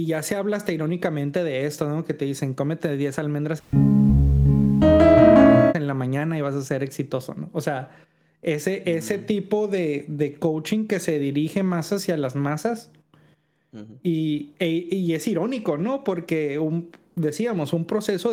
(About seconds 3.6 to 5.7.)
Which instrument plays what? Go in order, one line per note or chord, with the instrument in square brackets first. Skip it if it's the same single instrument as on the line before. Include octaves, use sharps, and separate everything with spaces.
[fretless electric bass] C#3 G#3
C#2
C#3 G#3
[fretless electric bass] E2 [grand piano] D#4
[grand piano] E4
[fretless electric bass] B2 A3 [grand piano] D#4
[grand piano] C#4